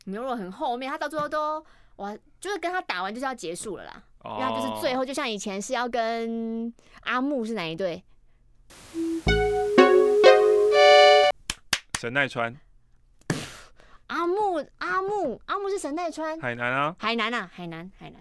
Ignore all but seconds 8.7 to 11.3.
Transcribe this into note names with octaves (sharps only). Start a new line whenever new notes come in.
E4
A1 G#4 F#5
C4 F#4 C#5
F#4 C5 D#5
D5 F#5